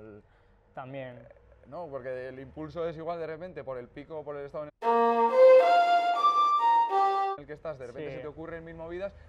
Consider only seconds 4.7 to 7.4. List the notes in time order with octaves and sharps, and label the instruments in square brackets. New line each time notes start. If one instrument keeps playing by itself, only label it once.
[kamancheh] A#3
C5
F5
D6
A#5
G4